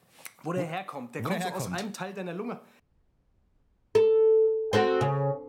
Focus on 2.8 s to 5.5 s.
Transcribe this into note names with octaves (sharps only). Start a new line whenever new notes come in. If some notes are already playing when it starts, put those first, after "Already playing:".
A4
C4 F#4 A4
C#3